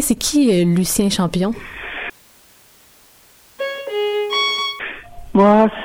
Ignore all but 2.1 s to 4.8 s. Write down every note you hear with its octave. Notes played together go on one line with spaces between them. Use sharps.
C#5
G#4
C#6